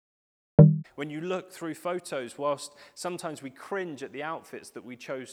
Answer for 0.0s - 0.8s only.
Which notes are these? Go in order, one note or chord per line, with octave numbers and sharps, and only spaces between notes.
D#3 G3